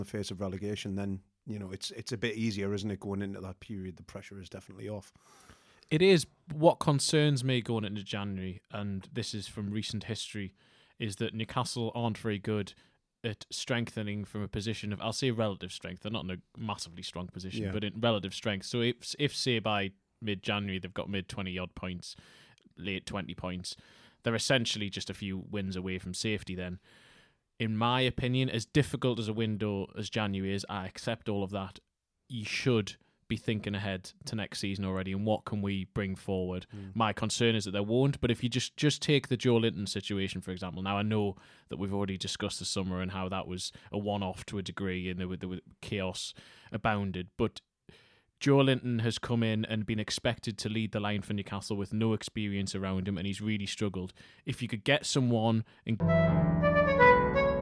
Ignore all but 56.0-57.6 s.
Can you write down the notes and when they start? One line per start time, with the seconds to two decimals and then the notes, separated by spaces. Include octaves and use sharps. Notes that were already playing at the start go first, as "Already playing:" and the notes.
Already playing: F#1 F#2 E3
56.08 E5
56.26 D2 D3 G#3
56.62 D5
56.75 D5
56.87 C#5
56.99 B1 B2 G#3 B3 B4
57.35 C#5